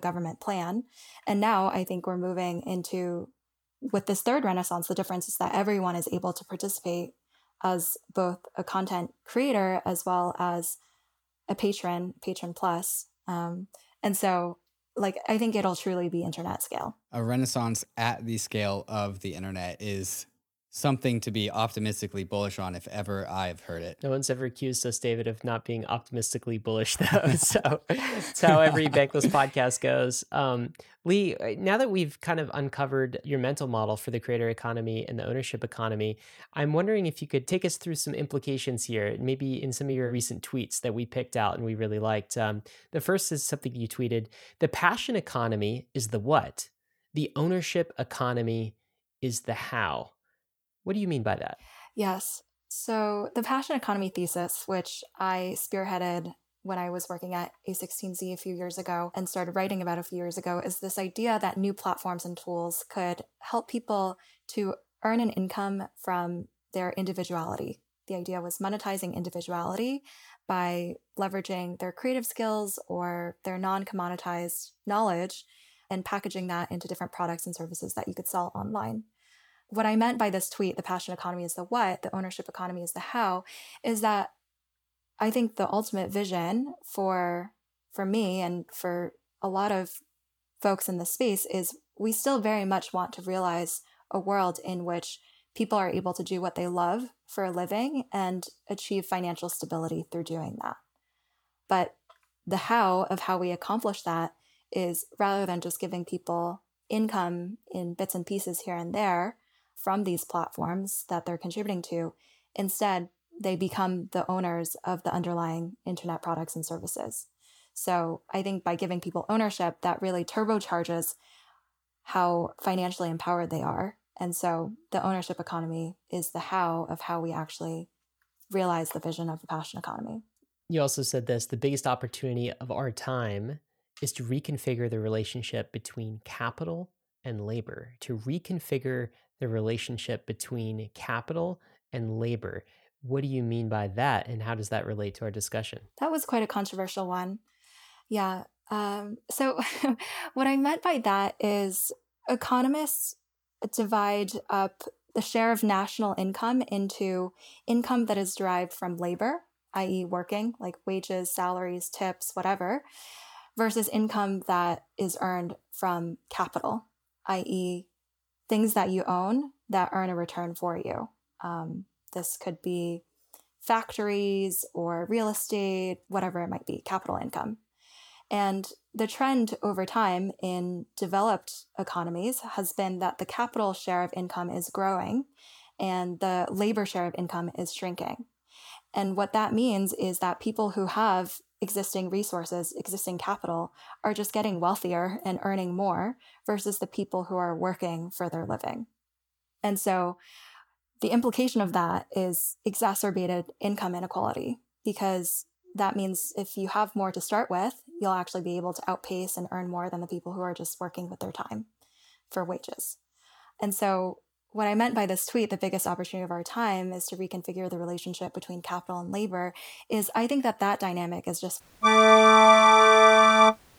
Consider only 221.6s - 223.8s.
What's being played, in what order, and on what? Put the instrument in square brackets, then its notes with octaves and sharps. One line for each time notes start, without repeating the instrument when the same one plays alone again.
[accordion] A3 D6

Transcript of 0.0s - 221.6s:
government plan. And now I think we're moving into with this third renaissance, the difference is that everyone is able to participate as both a content creator as well as a patron, patron plus. Um, and so, like, I think it'll truly be internet scale. A renaissance at the scale of the internet is something to be optimistically bullish on if ever I've heard it. No one's ever accused us, David, of not being optimistically bullish, though. so that's how every Bankless podcast goes. Um, Li, now that we've kind of uncovered your mental model for the creator economy and the ownership economy, I'm wondering if you could take us through some implications here, maybe in some of your recent tweets that we picked out and we really liked. Um, the first is something you tweeted The passion economy is the what, the ownership economy is the how. What do you mean by that? Yes. So, the passion economy thesis, which I spearheaded when I was working at A16Z a few years ago and started writing about a few years ago, is this idea that new platforms and tools could help people to earn an income from their individuality. The idea was monetizing individuality by leveraging their creative skills or their non commoditized knowledge and packaging that into different products and services that you could sell online what I meant by this tweet, the passion economy is the what, the ownership economy is the how, is that I think the ultimate vision for for me and for a lot of folks in the space is we still very much want to realize a world in which people are able to do what they love for a living and achieve financial stability through doing that. But the how of how we accomplish that is rather than just giving people income in bits and pieces here and there, from these platforms that they're contributing to. Instead, they become the owners of the underlying internet products and services. So I think by giving people ownership, that really turbocharges how financially empowered they are. And so the ownership economy is the how of how we actually realize the vision of the passion economy. You also said this the biggest opportunity of our time is to reconfigure the relationship between capital and labor, to reconfigure the relationship between capital and labor. What do you mean by that, and how does that relate to our discussion? That was quite a controversial one. Yeah. Um, so, what I meant by that is economists divide up the share of national income into income that is derived from labor, i.e., working, like wages, salaries, tips, whatever, versus income that is earned from capital, i.e., things that you own that earn a return for you. Um, this could be factories or real estate, whatever it might be, capital income. And the trend over time in developed economies has been that the capital share of income is growing and the labor share of income is shrinking. And what that means is that people who have existing resources, existing capital, are just getting wealthier and earning more versus the people who are working for their living. And so the implication of that is exacerbated income inequality because that means if you have more to start with, you'll actually be able to outpace and earn more than the people who are just working with their time for wages. And so what I meant by this tweet, the biggest opportunity of our time is to reconfigure the relationship between capital and labor, is I think that that dynamic is just